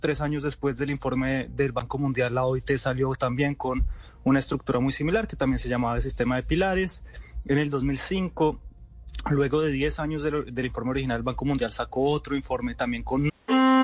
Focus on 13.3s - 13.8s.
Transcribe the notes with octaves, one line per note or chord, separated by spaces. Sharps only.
C4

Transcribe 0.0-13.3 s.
Tres años después del informe del Banco Mundial, la OIT salió también con una estructura muy similar que también se llamaba el sistema de pilares. En el 2005 Luego de 10 años del, informe original, el Banco Mundial sacó otro informe también con